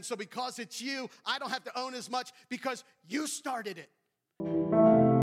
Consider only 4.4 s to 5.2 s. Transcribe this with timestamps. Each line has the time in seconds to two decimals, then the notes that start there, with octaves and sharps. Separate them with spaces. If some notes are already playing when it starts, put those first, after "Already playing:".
Already playing: E3 G3 D5
4.54 E3
4.72 A3 E5
4.86 F5
4.92 C3